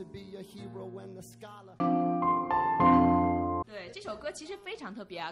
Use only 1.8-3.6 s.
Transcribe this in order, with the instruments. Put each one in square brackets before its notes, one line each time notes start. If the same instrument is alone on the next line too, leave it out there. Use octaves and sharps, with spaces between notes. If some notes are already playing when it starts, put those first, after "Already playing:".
Already playing: [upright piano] D3 F3 C4 [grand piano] D6
[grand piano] C6
A5
[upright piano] F2 D3 F3 C4 [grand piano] C6